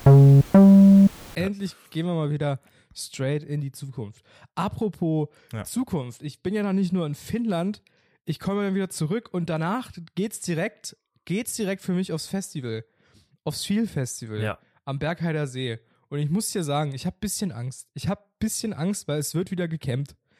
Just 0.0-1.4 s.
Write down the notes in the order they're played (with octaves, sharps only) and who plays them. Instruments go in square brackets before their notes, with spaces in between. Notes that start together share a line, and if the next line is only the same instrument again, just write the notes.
[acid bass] C#3
G3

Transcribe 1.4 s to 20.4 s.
Endlich gehen wir mal wieder straight in die Zukunft. Apropos Ja. Zukunft, ich bin ja noch nicht nur in Finnland, ich komme dann wieder zurück und danach geht's direkt, geht's direkt für mich aufs Festival, aufs Feel Festival Ja. am Bergheider See. Und ich muss dir sagen, ich habe bisschen Angst. Ich habe bisschen Angst, weil es wird wieder gecampt.